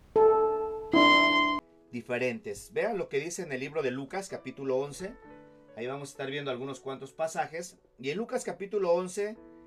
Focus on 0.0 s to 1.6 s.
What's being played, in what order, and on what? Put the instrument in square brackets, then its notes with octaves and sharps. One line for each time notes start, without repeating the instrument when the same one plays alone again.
[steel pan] A4
[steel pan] D4 E4 [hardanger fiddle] C6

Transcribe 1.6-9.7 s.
diferentes. Vean lo que dice en el libro de Lucas capítulo 11. Ahí vamos a estar viendo algunos cuantos pasajes. Y en Lucas capítulo 11